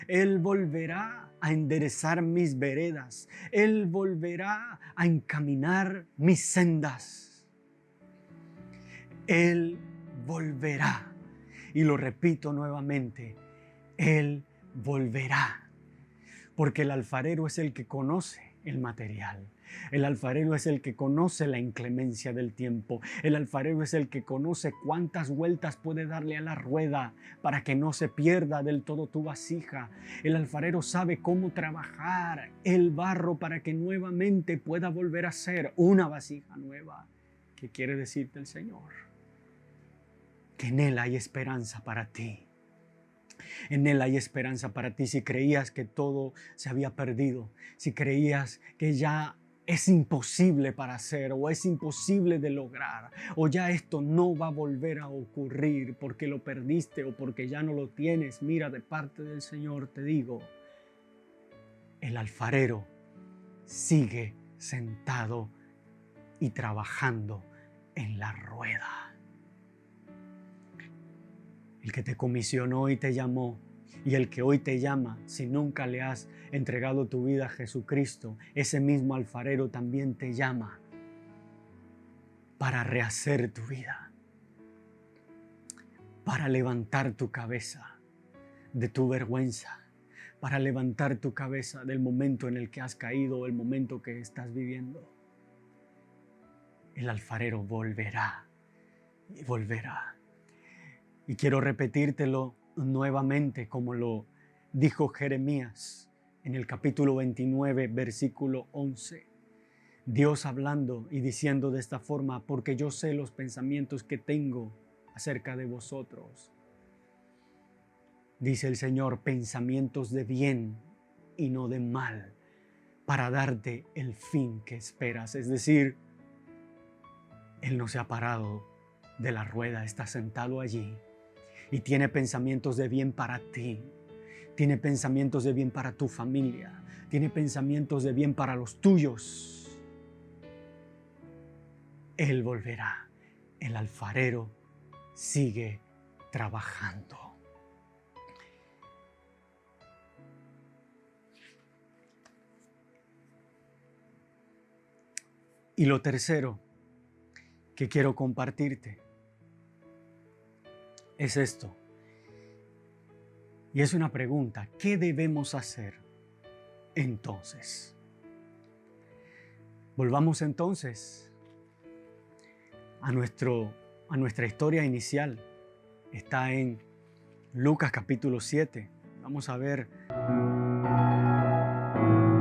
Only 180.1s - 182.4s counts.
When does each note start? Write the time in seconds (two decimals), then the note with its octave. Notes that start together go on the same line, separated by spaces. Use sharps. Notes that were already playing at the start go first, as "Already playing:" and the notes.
Already playing: B1 B2 E5
180.28 B1 B2
180.83 B1 B2 A5
180.98 G#5
181.11 G#5
181.26 G#5
181.38 B1 B2 E5
181.94 B1 A2 E3